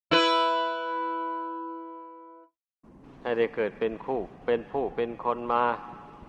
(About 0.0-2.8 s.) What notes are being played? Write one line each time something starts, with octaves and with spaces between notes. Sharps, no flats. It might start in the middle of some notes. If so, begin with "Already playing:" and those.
E4 B4